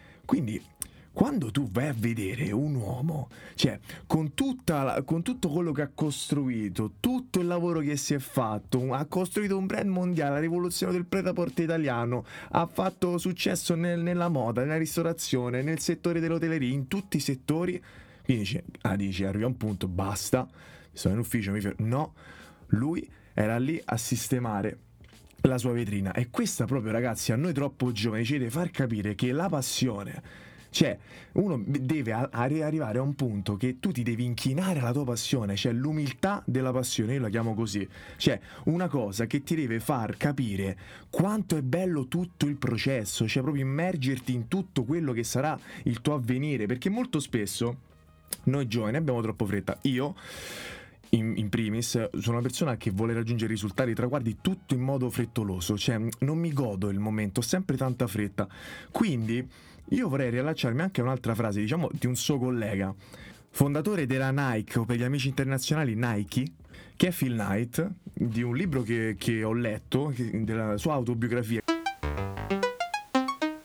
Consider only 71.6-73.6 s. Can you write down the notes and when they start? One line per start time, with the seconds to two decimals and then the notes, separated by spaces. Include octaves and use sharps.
71.68 E4
71.86 G5
72.03 D2
72.17 G2
72.37 G#1
72.50 G3
72.63 B4
72.80 F5
72.94 G#5
73.15 C4
73.28 C#6
73.42 D#4